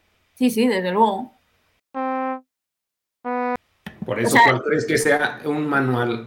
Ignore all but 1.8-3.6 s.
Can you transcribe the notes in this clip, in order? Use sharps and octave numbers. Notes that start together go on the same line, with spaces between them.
C4
B3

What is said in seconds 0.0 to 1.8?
Sí, sí, desde luego.